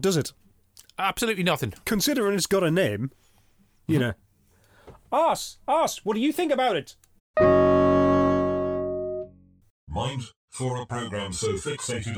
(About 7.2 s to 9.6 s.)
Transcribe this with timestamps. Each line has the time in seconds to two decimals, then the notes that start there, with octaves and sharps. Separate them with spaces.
7.37 F#1 C#4 F#4 D#5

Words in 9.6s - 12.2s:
Mind, for a program so fixated